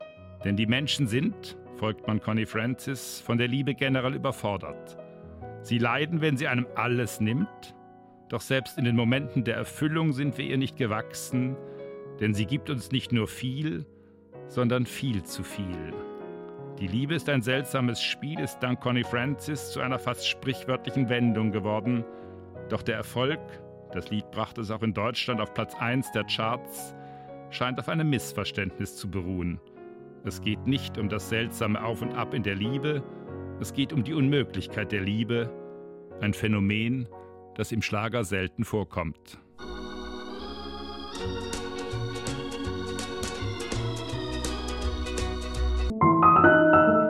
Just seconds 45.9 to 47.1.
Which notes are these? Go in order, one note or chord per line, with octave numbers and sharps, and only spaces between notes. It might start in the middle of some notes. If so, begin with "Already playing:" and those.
Already playing: A3
E3 C6
D#6
E6
D#4 F#6
E6
A3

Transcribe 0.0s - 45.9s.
Denn die Menschen sind, folgt man Connie Francis, von der Liebe generell überfordert. Sie leiden, wenn sie einem alles nimmt, doch selbst in den Momenten der Erfüllung sind wir ihr nicht gewachsen, denn sie gibt uns nicht nur viel, sondern viel zu viel. Die Liebe ist ein seltsames Spiel, ist dank Connie Francis zu einer fast sprichwörtlichen Wendung geworden. Doch der Erfolg, das Lied brachte es auch in Deutschland auf Platz 1 der Charts, scheint auf einem Missverständnis zu beruhen. Es geht nicht um das seltsame Auf und Ab in der Liebe, es geht um die Unmöglichkeit der Liebe, ein Phänomen, das im Schlager selten vorkommt.